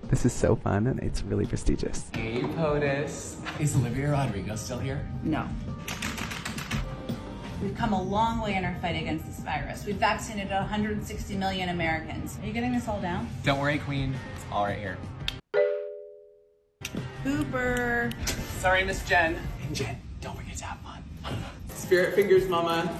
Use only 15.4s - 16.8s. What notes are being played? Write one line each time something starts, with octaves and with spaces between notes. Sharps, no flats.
G#4 B4 D5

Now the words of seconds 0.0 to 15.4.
This is so fun and it's really prestigious. Hey, POTUS. Is Olivia Rodrigo still here? No. We've come a long way in our fight against this virus. We've vaccinated 160 million Americans. Are you getting this all down? Don't worry, Queen. It's all right here.